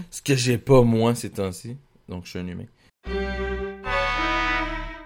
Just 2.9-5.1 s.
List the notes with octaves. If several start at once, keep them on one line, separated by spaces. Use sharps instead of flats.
B1 G3 G4
D1 B3 C#5 A5
D#4 E4